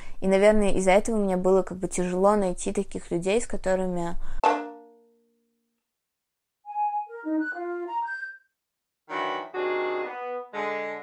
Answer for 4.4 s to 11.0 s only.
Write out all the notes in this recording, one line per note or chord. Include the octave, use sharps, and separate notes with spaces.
A#3 D4 A5
G#5
A#4
D#4
F#6
F4
A#5
G6
D#3 E3 F#3 D4 B5
C3 D#3 D4 F#4 G#4
B3
D3 G#3